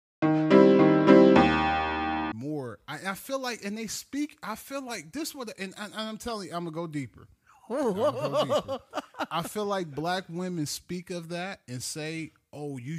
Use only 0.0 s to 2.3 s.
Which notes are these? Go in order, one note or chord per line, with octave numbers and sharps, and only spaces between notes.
D#3
G3 C4 E4
D#3
G3 C4 E4
D#2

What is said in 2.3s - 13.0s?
more. I, I feel like, and they speak. I feel like this would, and, and I'm telling you, I'm gonna go deeper. I'm gonna go deeper. I feel like black women speak of that and say, "Oh, you